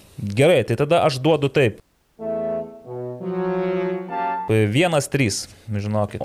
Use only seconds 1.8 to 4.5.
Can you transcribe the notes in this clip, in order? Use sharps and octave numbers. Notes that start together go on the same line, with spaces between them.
E2 A3 E5
B2
F3 F#3
F#3 A#3 C#4 G4 F5 A5